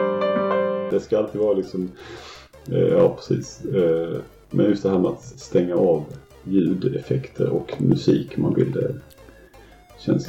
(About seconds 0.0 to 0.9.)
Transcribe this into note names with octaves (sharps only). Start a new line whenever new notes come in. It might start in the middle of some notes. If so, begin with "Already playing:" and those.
Already playing: G3 D4 C5 D5
D5
G3
C5